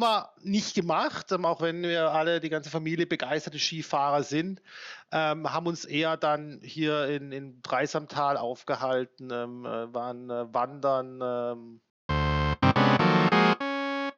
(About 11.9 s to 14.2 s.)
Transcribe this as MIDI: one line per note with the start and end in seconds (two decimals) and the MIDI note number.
12.09 12.53 38
12.09 12.53 72
12.62 12.71 43
12.62 12.71 48
12.62 12.71 51
12.62 12.71 60
12.76 12.96 48
12.76 12.96 56
12.76 12.96 59
12.76 12.96 61
12.76 12.96 62
12.99 13.28 51
12.99 13.28 53
12.99 13.28 54
12.99 13.28 58
12.99 13.28 69
13.32 13.53 53
13.32 13.53 56
13.32 13.53 58
13.32 13.53 66
13.32 13.53 68
13.32 13.53 72
13.60 14.09 61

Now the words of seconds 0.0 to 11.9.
wir nicht gemacht, ähm, auch wenn wir alle, die ganze Familie begeisterte Skifahrer sind, ähm, haben uns eher dann hier in, in Dreisamtal aufgehalten, ähm, äh, waren äh, wandern, ähm,